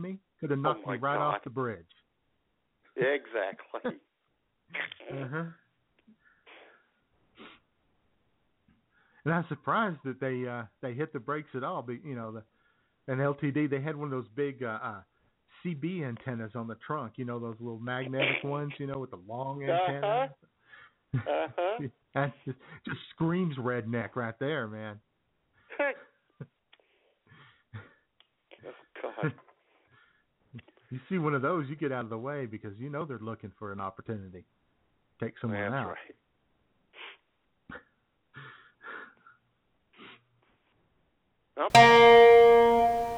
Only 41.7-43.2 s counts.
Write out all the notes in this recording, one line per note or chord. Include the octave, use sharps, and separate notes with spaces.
A#3